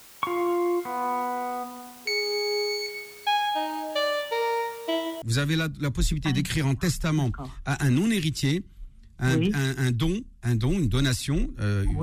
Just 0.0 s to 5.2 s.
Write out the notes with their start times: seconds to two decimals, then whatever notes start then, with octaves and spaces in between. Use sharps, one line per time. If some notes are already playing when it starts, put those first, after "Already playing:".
0.23 F4 C#6
0.85 B3
2.07 G#4 C#7
3.27 G#5
3.55 D#4
3.96 D5
4.32 A#4
4.88 E4